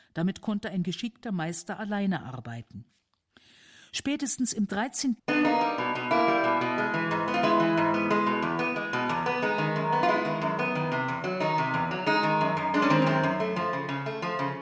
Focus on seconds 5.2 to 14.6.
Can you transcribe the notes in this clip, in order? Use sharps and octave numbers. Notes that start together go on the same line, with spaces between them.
B3 D4
A#3 D#4
G3
B2
B2
A#3 E4
G3
B2
B2
G#3
E3
G#2
B3
F4
G#3 E4
E3
G#2
B3
G#3
B2
E2
B3
G#3
B2
E2
B3
G#3 D#4
D#3
F#2
B3
F4
G#3 E4
D#3
F#2
B3
D#3
C3
E2
F#3
D#3 D#4
C3
E2
F#3
G#3 D#4
D#3
F#2
F#2
G#3 D4
C#4
D#3 C4
C#4
F#2 C4
F#2
A3
F3
C#3
C#3
A3
F3
C#3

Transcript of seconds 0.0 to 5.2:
Damit konnte ein geschickter Meister alleine arbeiten. Spätestens im 13.